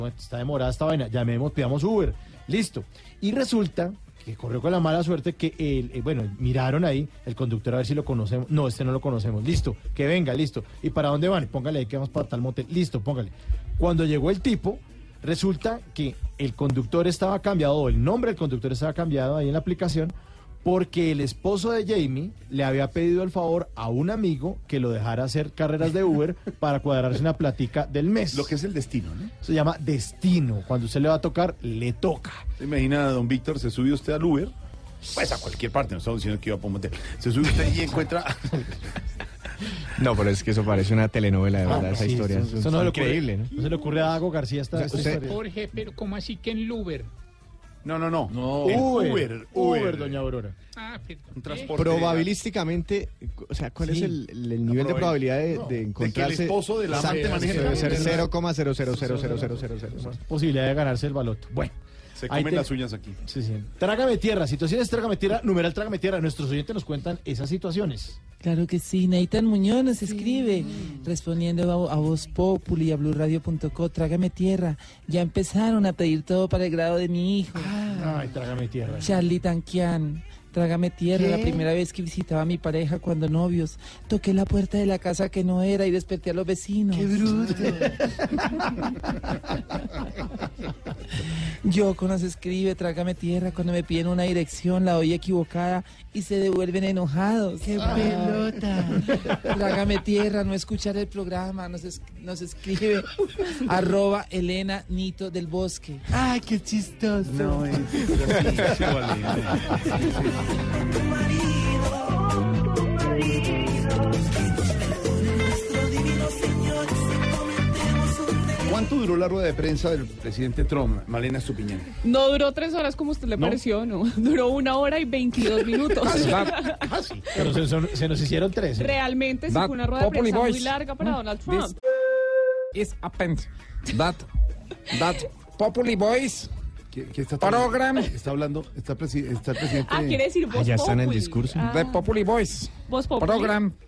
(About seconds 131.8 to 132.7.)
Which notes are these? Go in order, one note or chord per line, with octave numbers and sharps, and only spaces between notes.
C5